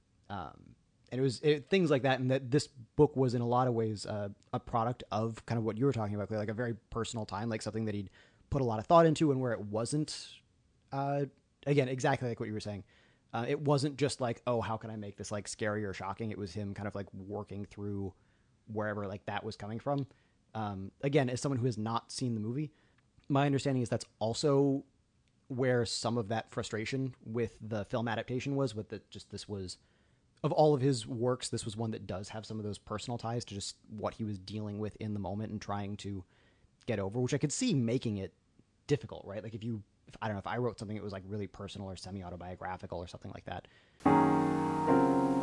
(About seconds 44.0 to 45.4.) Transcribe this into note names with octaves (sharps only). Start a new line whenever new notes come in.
F#2 D#3 A#3 C#4 G#4
C#3 F#3 C4 F4 A#4